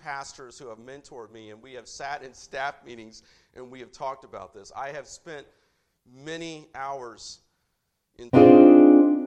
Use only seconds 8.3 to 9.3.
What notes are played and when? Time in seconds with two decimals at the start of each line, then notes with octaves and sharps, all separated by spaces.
8.33 C4 D4 D#4 F4 G#4 C5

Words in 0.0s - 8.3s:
pastors who have mentored me, and we have sat in staff meetings and we have talked about this. I have spent many hours in